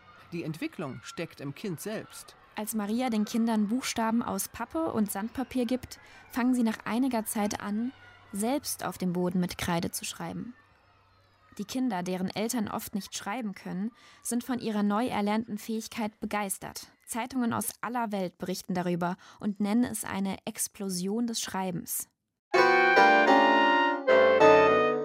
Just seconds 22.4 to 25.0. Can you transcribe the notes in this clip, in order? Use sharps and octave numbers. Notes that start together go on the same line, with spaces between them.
F3 B3 F4 F#4 B4 G5
G3 A3 D4 F4 A#4 B4
C#4 G4 A#5
G2 A3 C5
F#2 D3 D#4 D#5 A5
B3